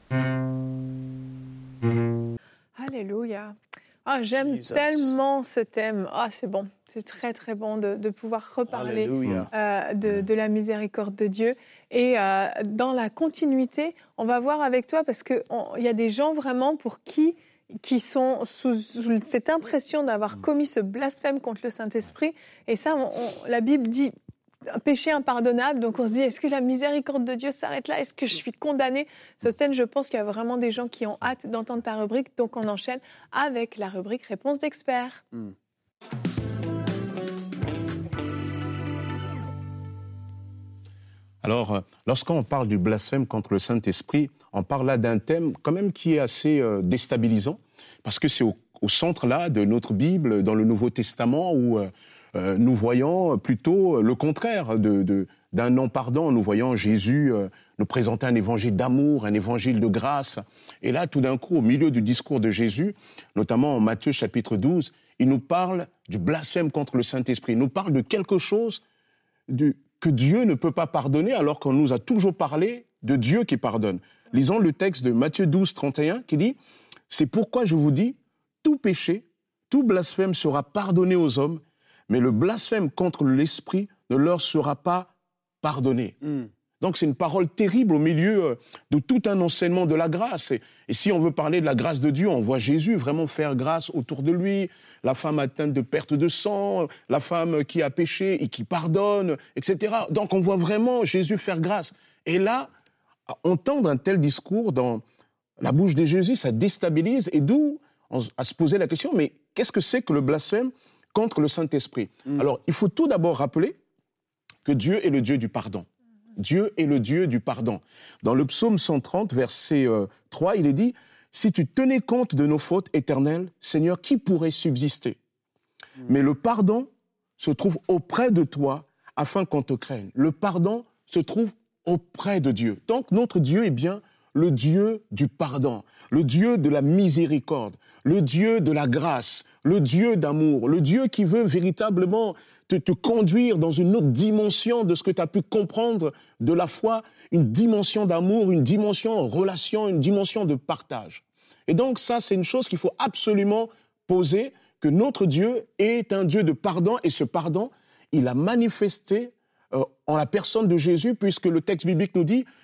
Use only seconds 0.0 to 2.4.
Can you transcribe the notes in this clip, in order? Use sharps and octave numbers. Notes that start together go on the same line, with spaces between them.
C3
A#2